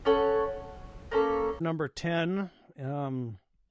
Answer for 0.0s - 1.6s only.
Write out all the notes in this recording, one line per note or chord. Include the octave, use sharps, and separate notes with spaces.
C#4 A4 C#5 F#5
A#3 C#4 A4